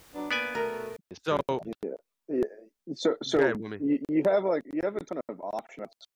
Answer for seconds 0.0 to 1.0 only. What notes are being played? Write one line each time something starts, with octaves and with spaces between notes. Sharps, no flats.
F#3 B3 D4
A#3 B3 B4 D5 G#5
B2 A3 A#4